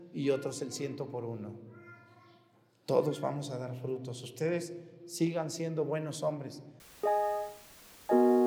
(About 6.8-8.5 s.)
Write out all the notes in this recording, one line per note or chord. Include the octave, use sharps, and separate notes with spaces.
G#4 D#5 G#5
B3 F#4 A#4 D#5 G#5